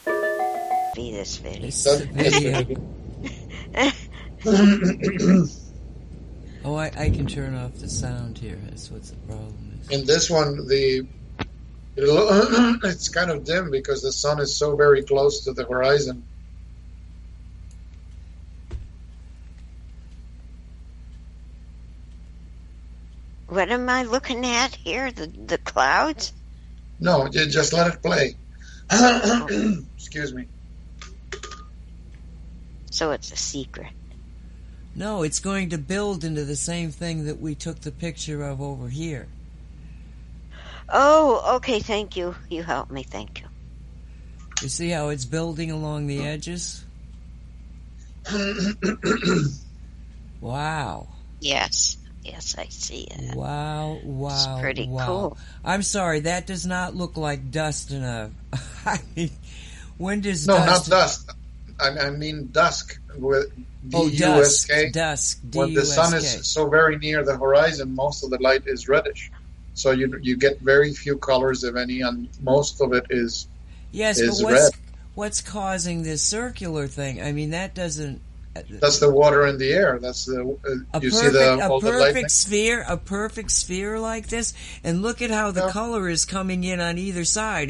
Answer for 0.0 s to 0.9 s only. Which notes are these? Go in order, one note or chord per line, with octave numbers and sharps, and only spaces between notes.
F4 G#4 C#5 D#5
D#5
F#5
F5
F#5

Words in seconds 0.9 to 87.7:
be this video. This That- video. Oh, I, I can turn off the sound here. That's what the problem is. In this one, the it lo- it's kind of dim because the sun is so very close to the horizon. What am I looking at here? The the clouds? No, you just let it play. Excuse me. So it's a secret. No, it's going to build into the same thing that we took the picture of over here. Oh, okay. Thank you. You helped me. Thank you. You see how it's building along the edges? Wow. Yes. Yes, I see it. Wow, wow, pretty wow. cool. I'm sorry, that does not look like dust in a. I mean, when does No, not dust? dust. I, I mean dusk with oh, D oh, U dusk, dusk. When the sun is so very near the horizon, most of the light is reddish. So you you get very few colors, if any, and most of it is Yes, is but what's red. what's causing this circular thing? I mean, that doesn't. that's the water in the air. That's the A uh, you perfect, see the a all the perfect sphere, a perfect sphere like this, and look at how the Yeah. color is coming in on either side.